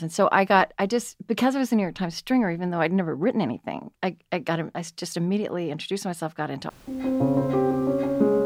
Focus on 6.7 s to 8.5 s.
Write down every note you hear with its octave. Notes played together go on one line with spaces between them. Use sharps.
C4
C4
C#3
C4
G4
G4
C#4
C#4
G#3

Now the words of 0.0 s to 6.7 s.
And so I got, I just, because I was a New York Times stringer, even though I'd never written anything, I, I got, I just immediately introduced myself, got into